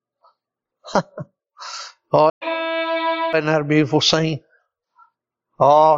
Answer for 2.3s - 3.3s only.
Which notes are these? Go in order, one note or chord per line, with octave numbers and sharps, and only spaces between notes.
E4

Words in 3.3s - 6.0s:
isn't that a beautiful scene? Oh,